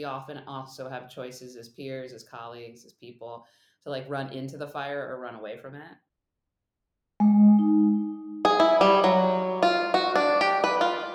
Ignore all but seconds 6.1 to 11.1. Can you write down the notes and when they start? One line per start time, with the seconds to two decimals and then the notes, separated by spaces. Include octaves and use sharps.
7.20 G#3
7.59 D#4
8.45 G#4
8.60 E4
8.81 G3
9.04 F#3
9.63 F4
9.94 F#4
10.16 D4
10.41 G4
10.64 B4
10.81 F4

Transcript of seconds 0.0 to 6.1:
often also have choices as peers, as colleagues, as people to like run into the fire or run away from it.